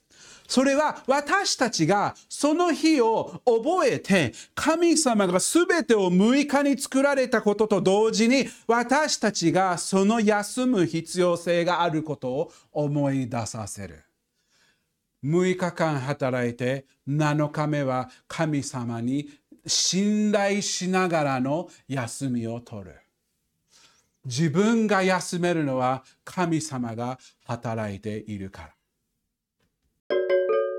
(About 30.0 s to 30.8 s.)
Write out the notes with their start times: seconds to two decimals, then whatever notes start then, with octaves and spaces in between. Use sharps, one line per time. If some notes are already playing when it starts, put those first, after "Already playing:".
30.10 F#4 A#4 C#5 D5
30.30 F#4 C#5
30.49 A4 C#5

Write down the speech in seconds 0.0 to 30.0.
それは私たちがその日を覚えて神様が全てを6日に作られたことと同時に私たちがその休む必要性があることを思い出させる。6日間働いて7日目は神様に 信頼しながらの休みを取る。自分が休めるのは神様が働いているから。